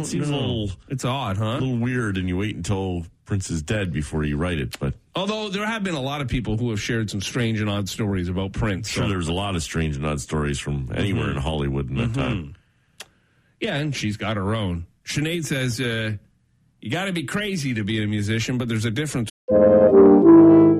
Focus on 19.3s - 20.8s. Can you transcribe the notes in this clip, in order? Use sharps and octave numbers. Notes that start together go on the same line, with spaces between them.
E2 G#2 A3 C5 D#5
G3 A#3 D4 G4
G#2 D#3 E4